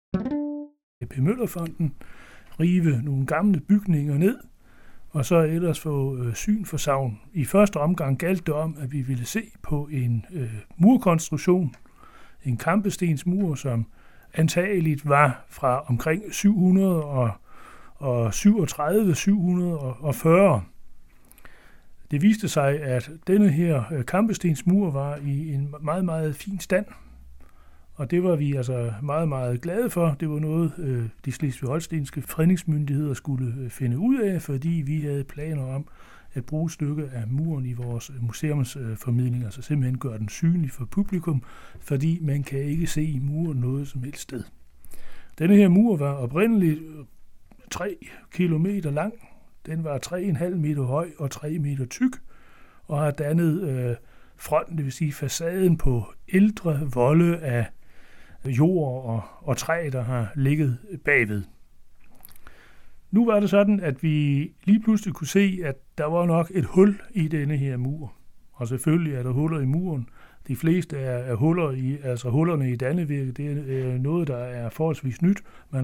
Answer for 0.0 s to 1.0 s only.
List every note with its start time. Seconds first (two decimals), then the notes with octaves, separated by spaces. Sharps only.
0.14 F#3
0.20 A3
0.25 C4
0.31 D4